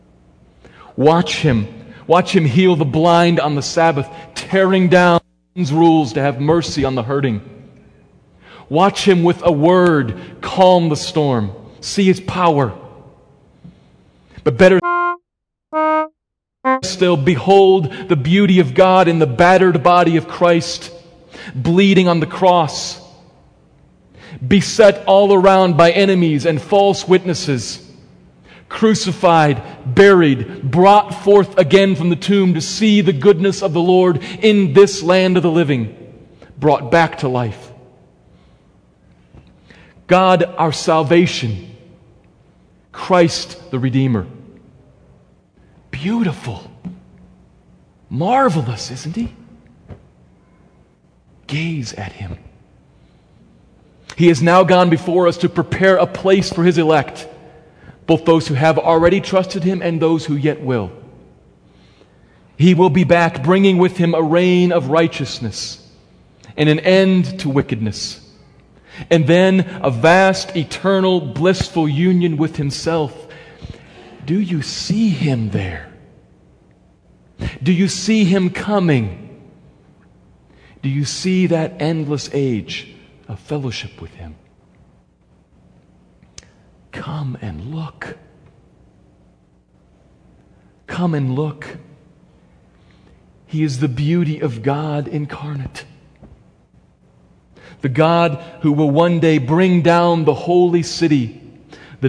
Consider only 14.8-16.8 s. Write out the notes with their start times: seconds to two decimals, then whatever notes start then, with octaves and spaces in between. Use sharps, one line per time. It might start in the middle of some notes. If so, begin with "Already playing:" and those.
14.83 F4
15.74 D#4
16.65 C4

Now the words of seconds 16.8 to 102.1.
still, behold the beauty of God in the battered body of Christ, bleeding on the cross, beset all around by enemies and false witnesses, crucified, buried, brought forth again from the tomb to see the goodness of the Lord in this land of the living, brought back to life. God, our salvation, Christ the Redeemer. Beautiful, marvelous, isn't he? Gaze at him. He has now gone before us to prepare a place for his elect, both those who have already trusted him and those who yet will. He will be back, bringing with him a reign of righteousness and an end to wickedness, and then a vast, eternal, blissful union with himself. Do you see him there? Do you see him coming? Do you see that endless age? of fellowship with Him. Come and look. Come and look. He is the beauty of God incarnate. The God who will one day bring down the holy city, the